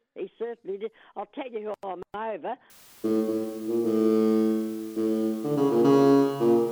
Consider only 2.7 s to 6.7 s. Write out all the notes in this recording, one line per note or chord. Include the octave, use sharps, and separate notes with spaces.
A2
A2
A#2
A2
A2
D3
C#3
A#2
C#3
A#2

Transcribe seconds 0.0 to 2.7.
He certainly did. I'll tell you who I'm over.